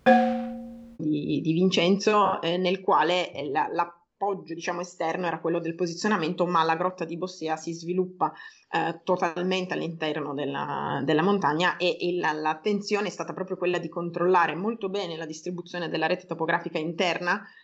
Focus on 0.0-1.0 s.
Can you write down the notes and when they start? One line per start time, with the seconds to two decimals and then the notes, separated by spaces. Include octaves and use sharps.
0.06 A#3 C5 F#5